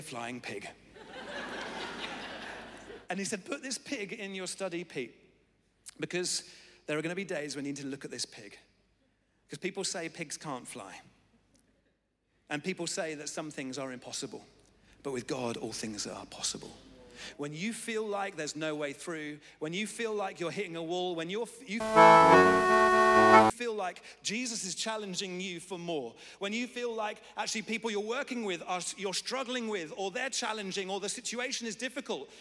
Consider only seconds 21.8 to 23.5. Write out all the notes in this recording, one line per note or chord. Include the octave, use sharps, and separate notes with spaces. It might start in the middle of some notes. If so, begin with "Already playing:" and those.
Already playing: A3
E3 E4 A4
F#2
F#4
A3
A3
A3
A2
A4